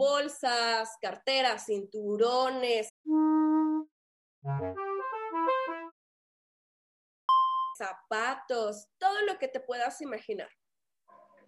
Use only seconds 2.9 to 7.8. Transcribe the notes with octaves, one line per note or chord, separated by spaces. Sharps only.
D#4
C#3
F#2
G4
C5
A4
E4
C5
E4
C6